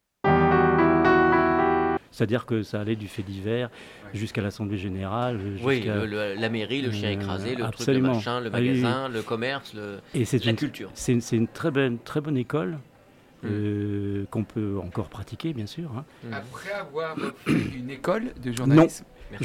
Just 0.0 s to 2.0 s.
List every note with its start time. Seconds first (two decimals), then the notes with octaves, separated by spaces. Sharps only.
0.24 E2 D#3 G3 G4
0.51 F#4
0.78 E4
1.05 F#4
1.32 E4
1.59 G4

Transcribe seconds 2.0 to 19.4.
C'est-à-dire que ça allait du fait divers jusqu'à l'Assemblée Générale. Oui, jusqu'à- le- le- la mairie, le chien Euh, écrasé, le absolument. truc, le machin, le Ah oui, oui. magasin, le commerce, le, Et c'est la une, culture. c'est une, très, bonne, très bonne école Mm. euh, qu'on peut encore pratiquer, bien sûr. hein. Après avoir fait une école de journalisme, Merci.